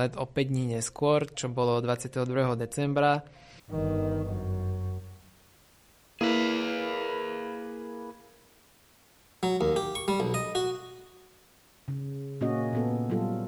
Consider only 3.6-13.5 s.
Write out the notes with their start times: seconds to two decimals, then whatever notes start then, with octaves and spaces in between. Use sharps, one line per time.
3.70 G1 D#3
4.30 F#2
6.21 A#3 E4 G#4 A#4 B4
9.43 F#3
9.61 D#2
9.76 G4
9.95 C#6
10.08 G3
10.20 B1
10.34 D#5
10.55 F#4
11.88 C#3
12.41 A#2 A#3 C#4 F#4 D#5
12.73 A#2 B3 A4
13.10 F#3 G3 F4 A4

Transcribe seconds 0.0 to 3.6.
let o 5 dní neskôr, čo bolo 22. decembra